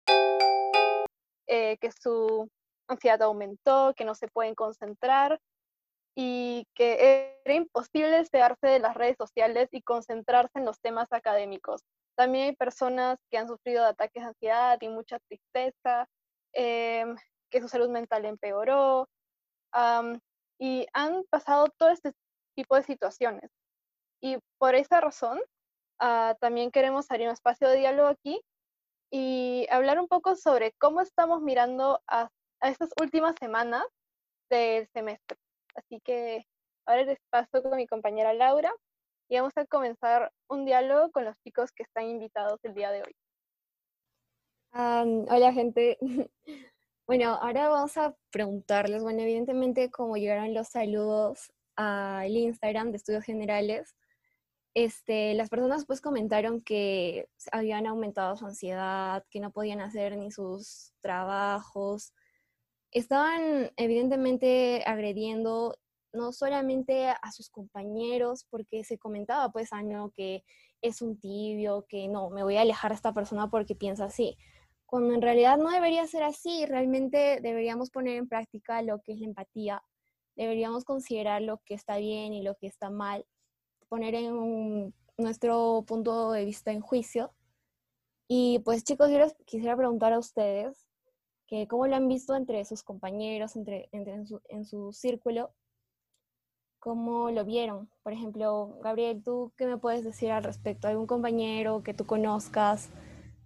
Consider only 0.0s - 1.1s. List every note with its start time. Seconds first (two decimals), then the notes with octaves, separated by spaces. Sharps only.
0.07 G4 C5 E5 G5 G#5
0.40 G5
0.74 G#4 C5 E5 G5 G#5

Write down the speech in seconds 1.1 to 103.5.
eh, que su ansiedad aumentó, que no se pueden concentrar y que era imposible despegarse de las redes sociales y concentrarse en los temas académicos. También hay personas que han sufrido de ataques de ansiedad y mucha tristeza, em, que su salud mental empeoró y han pasado todo este tipo de situaciones. Y por esa razón, ah, también queremos abrir un espacio de diálogo aquí y hablar un poco sobre cómo estamos mirando a, a estas últimas semanas del semestre. Así que ahora les paso con mi compañera Laura y vamos a comenzar un diálogo con los chicos que están invitados el día de hoy. hola gente. bueno, ahora vamos a preguntarles, bueno, evidentemente como llegaron los saludos al Instagram de Estudios Generales, este, las personas pues comentaron que habían aumentado su ansiedad, que no podían hacer ni sus trabajos, estaban evidentemente agrediendo no solamente a sus compañeros, porque se comentaba, pues, no, que es un tibio, que no, me voy a alejar a esta persona porque piensa así, cuando en realidad no debería ser así, realmente deberíamos poner en práctica lo que es la empatía, deberíamos considerar lo que está bien y lo que está mal, poner en nuestro punto de vista en juicio. Y pues chicos, yo les quisiera preguntar a ustedes, cómo lo han visto entre sus compañeros, entre, en, su, en su círculo, cómo lo vieron. Por ejemplo, Gabriel, ¿tú qué me puedes decir al respecto? ¿Algún compañero que tú conozcas